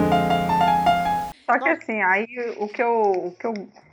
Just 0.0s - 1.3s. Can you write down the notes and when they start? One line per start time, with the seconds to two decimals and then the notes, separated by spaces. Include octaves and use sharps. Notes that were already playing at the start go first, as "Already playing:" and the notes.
Already playing: F2 D3 G#3
0.12 F5
0.30 F5
0.49 A5
0.61 F5
0.67 G#5
0.86 F5
1.05 G#5